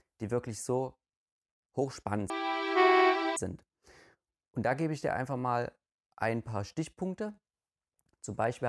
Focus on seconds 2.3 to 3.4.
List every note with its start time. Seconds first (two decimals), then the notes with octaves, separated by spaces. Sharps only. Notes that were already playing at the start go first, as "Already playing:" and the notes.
Already playing: E4 G4
2.76 F#4